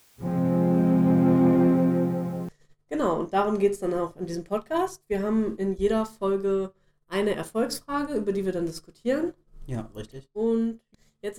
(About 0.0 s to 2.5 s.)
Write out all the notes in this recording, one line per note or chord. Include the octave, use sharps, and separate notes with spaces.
C3 F3 G#3 C4